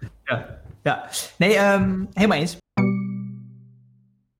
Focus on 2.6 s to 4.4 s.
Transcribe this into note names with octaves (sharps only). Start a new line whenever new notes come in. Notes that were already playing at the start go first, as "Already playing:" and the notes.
B2 G3 D6 C#7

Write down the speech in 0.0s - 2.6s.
ja, ja. Nee, ehm, helemaal eens.